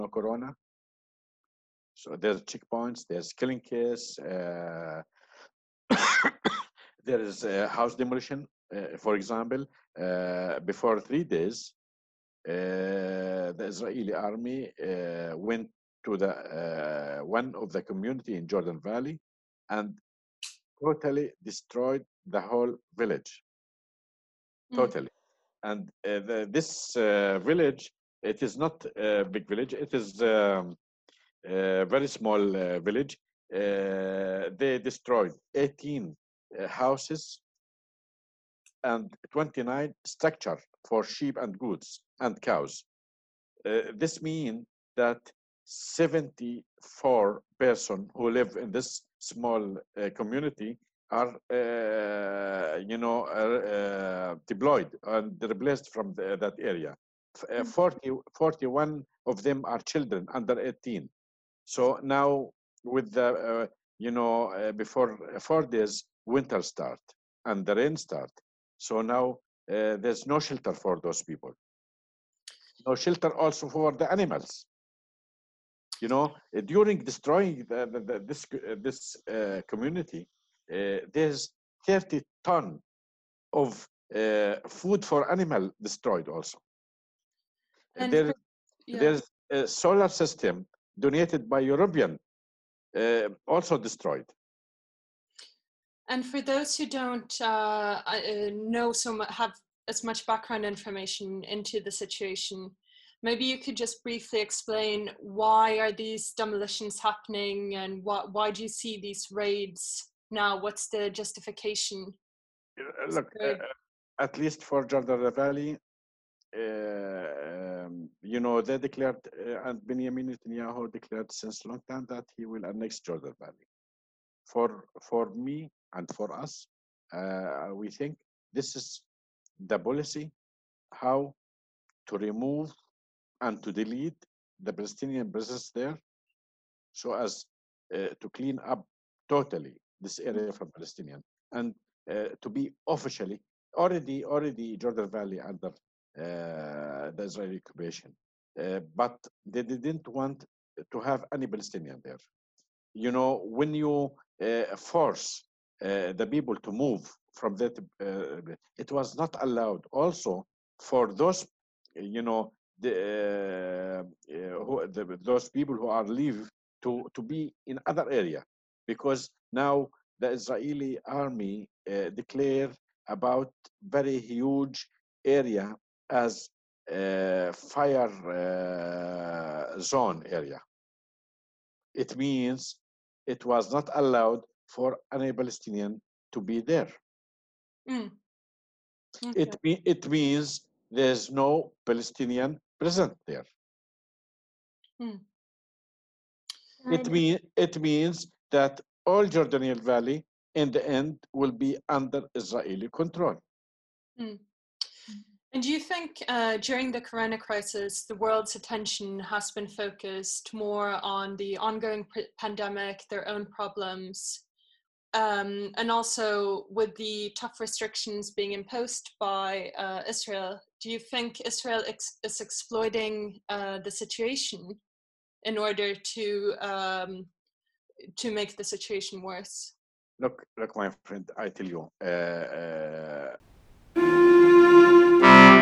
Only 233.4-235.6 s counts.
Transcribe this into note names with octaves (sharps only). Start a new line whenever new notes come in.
F4
C3 G3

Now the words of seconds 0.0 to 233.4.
no corona. So there's checkpoints, there's killing case, uh, there is uh, house demolition. Uh, for example, uh, before three days, uh, the Israeli army uh, went to the uh, one of the community in Jordan Valley and totally destroyed the whole village. Mm. Totally. And uh, the, this uh, village, it is not a big village. It is um, a very small uh, village. Uh, they destroyed 18 uh, houses and 29 structure for sheep and goods and cows. Uh, this means that 74 person who live in this small uh, community are, uh, you know, uh, deployed and replaced from the, that area. F- 40, 41 of them are children under 18. So now with the, you know, before four days, winter start and the rain start. So now there's no shelter for those people. No shelter also for the animals you know during destroying the, the, the, this this uh, community uh, there's 30 ton of uh, food for animal destroyed also And there, yeah. there's a solar system donated by european uh, also destroyed And for those who don't uh, uh, know so much, have as much background information into the situation, maybe you could just briefly explain why are these demolitions happening and what, why do you see these raids now? What's the justification? Uh, look uh, at least for jordan valley uh, um, you know they declared uh, and benjamin netanyahu declared since long time that he will annex jordan valley. For for me and for us uh, we think this is the policy how to remove and to delete the palestinian presence there so as uh, to clean up totally this area from palestinian and uh, to be officially already already jordan valley under uh, the israeli occupation but they didn't want to have any palestinian there. You know when you uh, force uh, the people to move from that uh, it was not allowed also for those you know the, who, the those people who are leave to to be in other area. Because now the israeli army uh, declare about very huge area as a fire uh, zone area it means it was not allowed for any Palestinian to be there. Mm. It, it means there's no Palestinian present there. It, mean, it means that all Jordanian Valley in the end will be under Israeli control. And do you think uh, during the corona crisis, the world's attention has been focused more on the ongoing pandemic, their own problems, um, and also with the tough restrictions being imposed by uh, Israel? Do you think Israel ex- is exploiting uh, the situation in order to um, to make the situation worse? Look, look, my friend, I tell you, uh, uh,